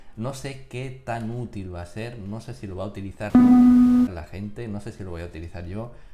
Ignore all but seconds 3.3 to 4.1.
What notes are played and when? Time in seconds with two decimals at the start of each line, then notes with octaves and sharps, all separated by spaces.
3.35 B3